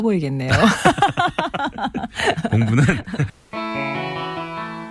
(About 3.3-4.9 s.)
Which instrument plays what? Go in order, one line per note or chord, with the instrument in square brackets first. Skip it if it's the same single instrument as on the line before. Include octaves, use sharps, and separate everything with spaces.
[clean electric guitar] A3 [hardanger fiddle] E4
[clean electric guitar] C#3
[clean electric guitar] E3 [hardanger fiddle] F#4
[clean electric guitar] E3
[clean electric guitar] E3 [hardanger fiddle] E4
[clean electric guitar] A3